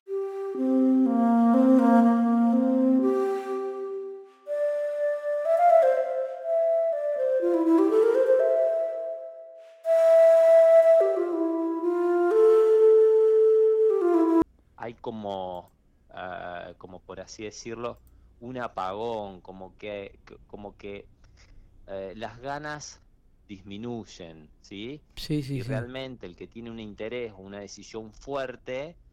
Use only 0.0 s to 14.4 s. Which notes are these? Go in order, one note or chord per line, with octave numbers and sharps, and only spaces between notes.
G4
C4
A#3
C4
A#3
A#3
C4
G4
D5
E5
F5
E5
C5
E5
D5
C5
F4
E4
E4
G4
A4
A#4
C5
C5
E5
E5
E5
G4
F4
E4
F4
A4
A4
A4
G4
F4
E4
E4